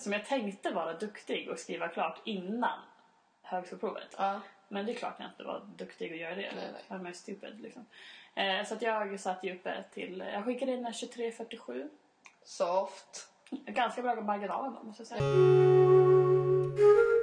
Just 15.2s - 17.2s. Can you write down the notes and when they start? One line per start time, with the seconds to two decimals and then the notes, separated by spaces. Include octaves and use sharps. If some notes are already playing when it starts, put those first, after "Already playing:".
Already playing: C#3 C#4
15.32 F#4
16.78 G#4
16.96 A#4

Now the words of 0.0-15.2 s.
Som jag tänkte vara duktig och skriva klart innan högskoleprovet. Ja. Men det är klart jag inte var duktig att göra det. Nej, nej. Är stupid liksom. Eh, så att jag satt ju uppe till, jag skickade in den 23.47. Soft. Ganska bra marginal ändå måste jag säga.